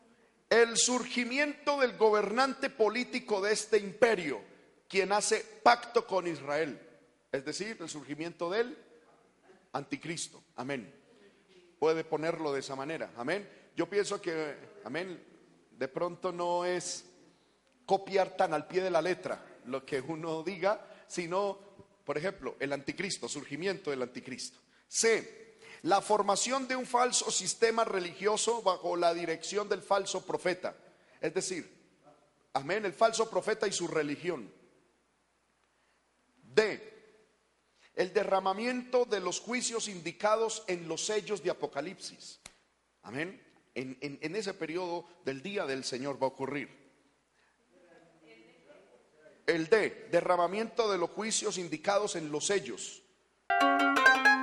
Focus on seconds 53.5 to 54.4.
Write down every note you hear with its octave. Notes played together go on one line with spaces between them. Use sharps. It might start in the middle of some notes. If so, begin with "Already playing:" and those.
Already playing: G4 F5
C#4
C#4
C4 F#5
G5
C4
G#5